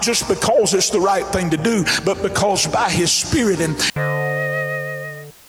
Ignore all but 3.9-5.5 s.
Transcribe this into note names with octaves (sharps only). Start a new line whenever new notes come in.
D3 C5 D#5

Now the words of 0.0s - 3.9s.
just because it's the right thing to do, but because by His Spirit and,